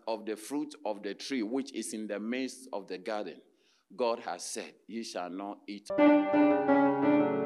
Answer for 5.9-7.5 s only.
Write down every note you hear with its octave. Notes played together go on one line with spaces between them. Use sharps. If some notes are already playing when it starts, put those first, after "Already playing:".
Already playing: G3 D5
D4 G4
D5
C#3 D4
C#3
C#3 C#4
C#3
A2 D4
F#3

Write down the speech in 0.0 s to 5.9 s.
of the fruit of the tree which is in the midst of the garden, God has said, Ye shall not eat